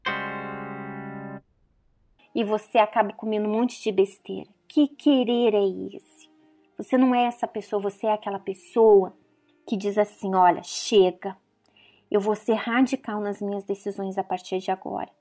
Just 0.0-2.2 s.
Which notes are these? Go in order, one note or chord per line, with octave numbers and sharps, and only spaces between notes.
C#3 G3 G#3 F#4 C5